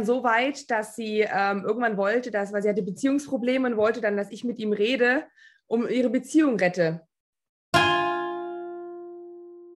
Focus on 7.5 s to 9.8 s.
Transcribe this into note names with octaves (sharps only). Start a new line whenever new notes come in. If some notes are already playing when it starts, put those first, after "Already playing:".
F4 G#5